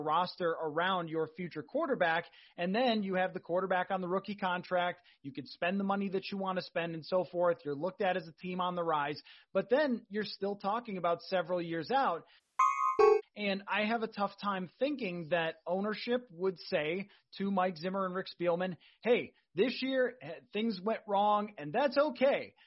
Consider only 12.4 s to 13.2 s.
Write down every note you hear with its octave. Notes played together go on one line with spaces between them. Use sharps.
C6 C#6 D#6
F#4 G#4 A4 G5 C#6